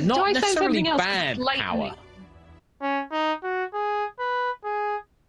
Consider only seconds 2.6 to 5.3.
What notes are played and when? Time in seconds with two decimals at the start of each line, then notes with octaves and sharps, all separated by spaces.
2.82 C#4
3.12 D#4
3.43 F#4
3.73 G#4
4.19 B4
4.64 G#4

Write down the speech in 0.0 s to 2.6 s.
Not do I sound necessarily something else? bad It's lightning. power. Um,